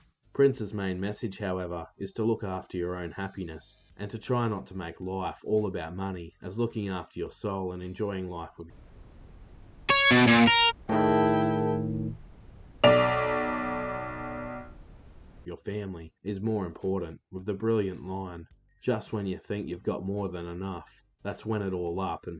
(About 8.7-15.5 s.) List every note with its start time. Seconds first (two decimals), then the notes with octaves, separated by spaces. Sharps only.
9.90 C#5
10.11 B2
10.27 A#2
10.47 A#4
10.89 A2 D#3 E4 G#4 A#4 G5 A5
12.84 B1 D5 F7